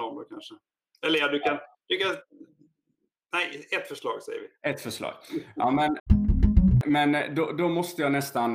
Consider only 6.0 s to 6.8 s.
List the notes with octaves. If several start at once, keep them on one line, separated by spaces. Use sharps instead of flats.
G#3 B3
D1 C4
G#3
F#3 G3
C#2 B2